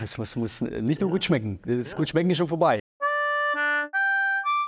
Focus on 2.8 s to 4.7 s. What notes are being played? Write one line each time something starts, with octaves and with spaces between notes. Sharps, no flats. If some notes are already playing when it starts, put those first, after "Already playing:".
D5
D4
G5
D6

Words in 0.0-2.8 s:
Das, muss, muss nicht nur gut schmecken. Das gut schmecken ist schon vorbei.